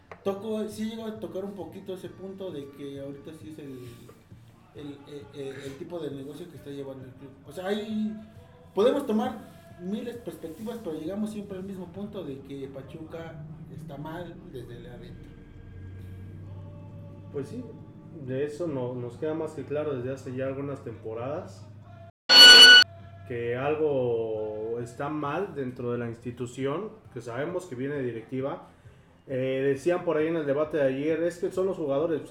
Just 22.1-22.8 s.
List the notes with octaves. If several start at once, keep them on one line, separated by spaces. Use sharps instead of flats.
F#6